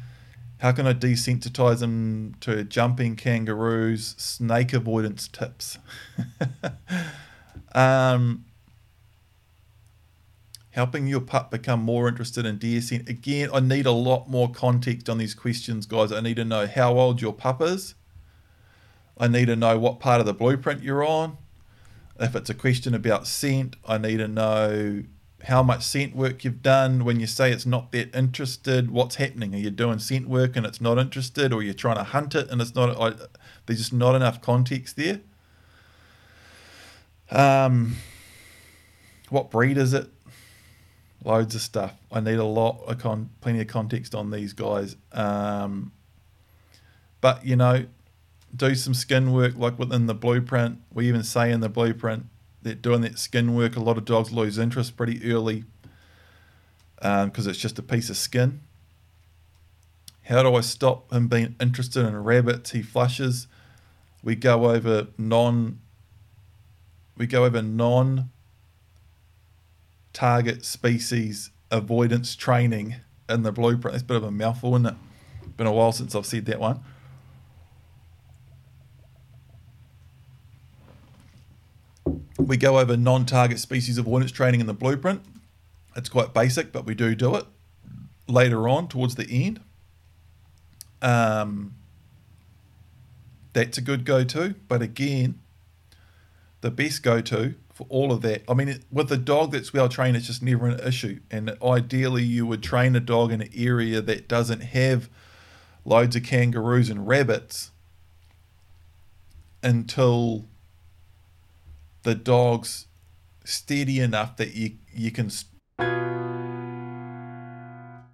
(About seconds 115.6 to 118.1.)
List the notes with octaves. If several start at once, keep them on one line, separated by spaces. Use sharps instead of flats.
B2 B3 F4 F#5 G#6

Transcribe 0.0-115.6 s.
How can I desensitize him to jumping kangaroos? Snake avoidance tips. um, helping your pup become more interested in scent. Again, I need a lot more context on these questions, guys. I need to know how old your pup is. I need to know what part of the blueprint you're on. If it's a question about scent, I need to know how much scent work you've done. When you say it's not that interested, what's happening? Are you doing scent work and it's not interested, or you're trying to hunt it and it's not? I, there's just not enough context there. Um, what breed is it? Loads of stuff. I need a lot of con, plenty of context on these guys. Um, but you know, do some skin work like within the blueprint. We even say in the blueprint that doing that skin work, a lot of dogs lose interest pretty early because um, it's just a piece of skin. How do I stop him being interested in rabbits? He flushes. We go over non. We go over non. Target species avoidance training in the blueprint. It's a bit of a mouthful, isn't it? Been a while since I've said that one. We go over non-target species avoidance training in the blueprint. It's quite basic, but we do do it later on towards the end. Um, that's a good go-to, but again, the best go-to for all of that. I mean, with a dog that's well trained, it's just never an issue. And ideally, you would train a dog in an area that doesn't have loads of kangaroos and rabbits until the dog's steady enough that you you can